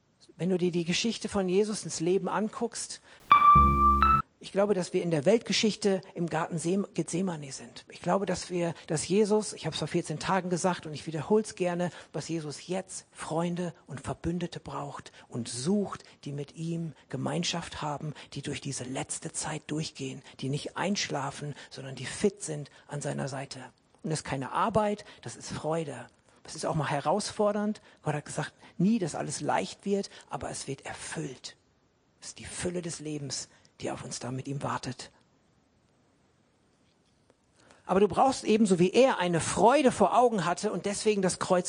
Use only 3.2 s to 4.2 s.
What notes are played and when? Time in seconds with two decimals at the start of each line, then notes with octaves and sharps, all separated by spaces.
3.32 D6
3.55 C#2
4.02 E6